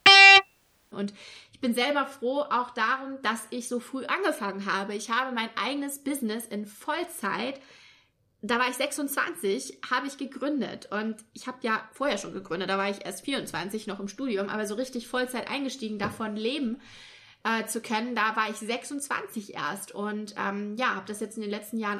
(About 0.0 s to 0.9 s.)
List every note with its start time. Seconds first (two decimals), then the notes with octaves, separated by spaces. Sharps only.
0.07 G4